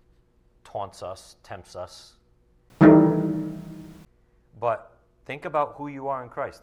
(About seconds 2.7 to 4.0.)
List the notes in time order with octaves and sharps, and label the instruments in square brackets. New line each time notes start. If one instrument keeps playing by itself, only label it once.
[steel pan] D#3 E3 G3 A3 D#4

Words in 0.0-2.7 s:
taunts us, tempts us.